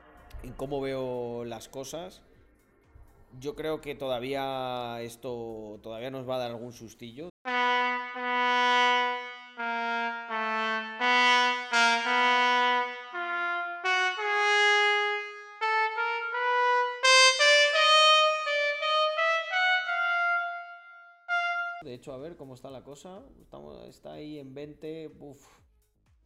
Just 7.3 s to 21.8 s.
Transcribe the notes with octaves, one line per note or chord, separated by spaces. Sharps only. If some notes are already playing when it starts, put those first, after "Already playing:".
B3
B3
A#3
A3
B3
A#3
B3
F4
F#4
G#4
A4
A#4
B4
C5
D5
D#5
D5
D#5
E5
F#5
F5
F5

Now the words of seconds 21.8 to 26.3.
De hecho, a ver cómo está la cosa. Estamos, está ahí en 20. Uf.